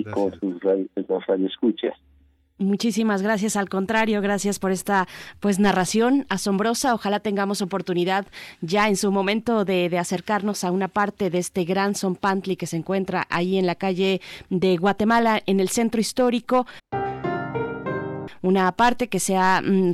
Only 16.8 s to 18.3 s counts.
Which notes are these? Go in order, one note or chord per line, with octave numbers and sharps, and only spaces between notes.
C2 G4
C3 D#3 G3 F4
C2 A#4
C3 D#3 G3 C5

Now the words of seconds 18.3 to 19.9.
una parte que se ha mm,